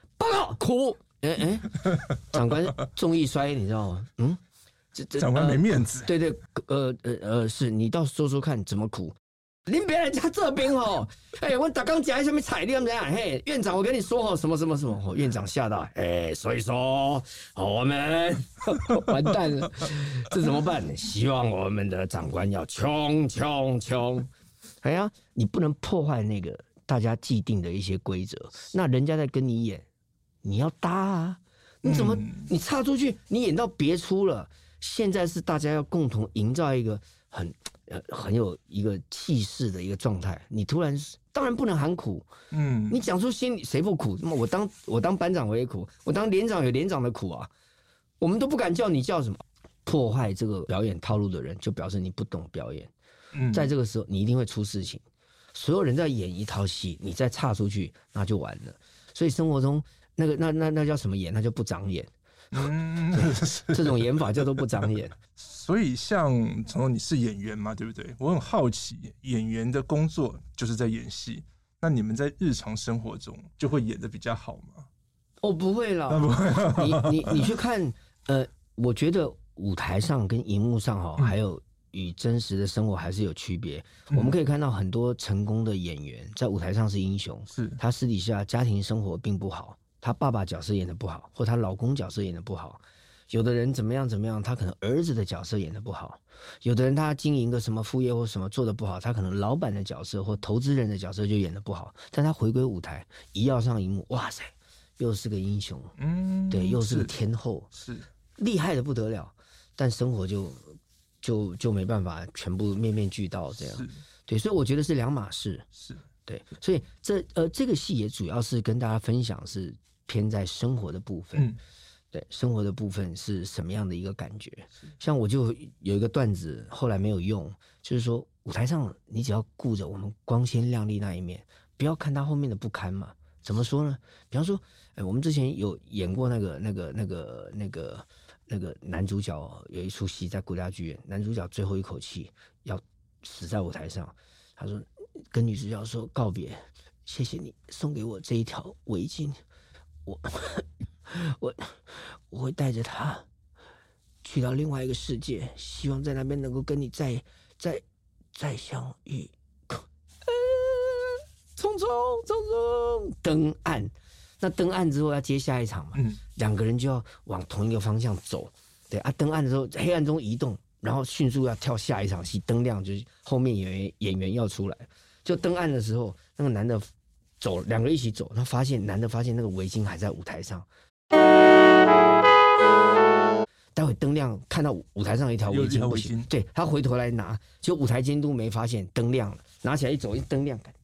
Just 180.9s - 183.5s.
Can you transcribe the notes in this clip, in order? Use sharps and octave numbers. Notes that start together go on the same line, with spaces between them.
A2 F#3 D#4 F#4
E4 G#4
G#4 B4
A2 G#3 G#4 B4
F#4 A4